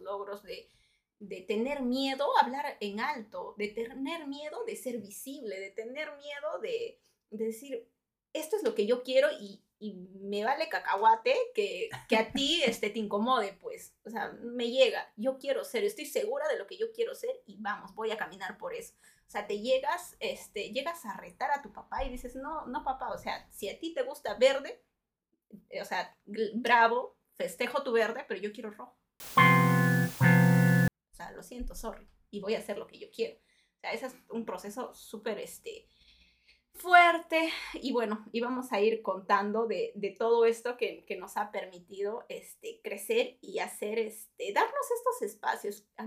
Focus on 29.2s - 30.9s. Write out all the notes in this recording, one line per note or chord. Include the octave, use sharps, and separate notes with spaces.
C3 F3 B3 C6
C3 F3 B3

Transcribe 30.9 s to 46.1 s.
O sea, lo siento, sorry, y voy a hacer lo que yo quiero. O sea, ese es un proceso súper, este, fuerte y bueno, íbamos a ir contando de, de todo esto que, que, nos ha permitido este, crecer y hacer, este, darnos estos espacios.